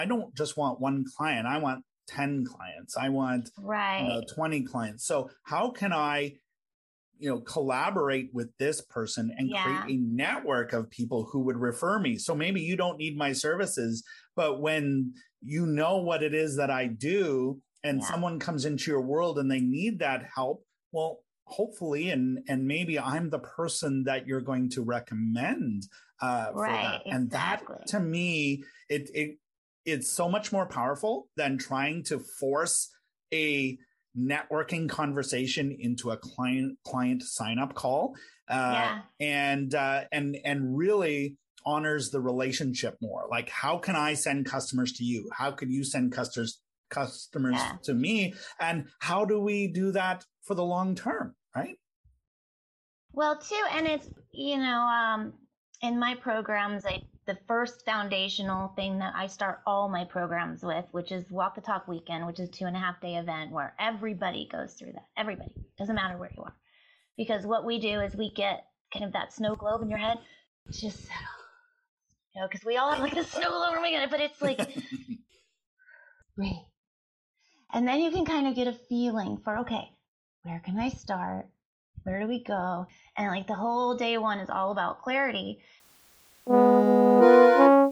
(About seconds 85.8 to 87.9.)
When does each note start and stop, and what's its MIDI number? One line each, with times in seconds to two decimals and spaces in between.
86.49 87.19 56
86.49 86.80 59
86.86 87.49 59
87.20 87.65 65
87.20 87.65 70
87.20 87.65 71
87.57 87.85 61